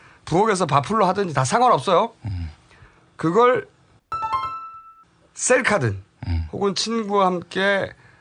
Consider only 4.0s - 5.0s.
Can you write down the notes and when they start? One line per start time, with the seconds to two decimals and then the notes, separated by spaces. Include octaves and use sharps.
4.12 E6
4.22 A5
4.33 C6
4.43 E6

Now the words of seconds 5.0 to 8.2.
셀카든 혹은 친구와 함께